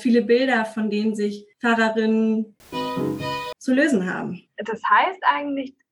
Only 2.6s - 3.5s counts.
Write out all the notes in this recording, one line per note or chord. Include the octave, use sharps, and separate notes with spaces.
G#1 B4 D#5
F#2 C#3 G#3 D#4
C#2 B4 D#5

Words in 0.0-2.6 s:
viele Bilder, von denen sich Pfarrerinnen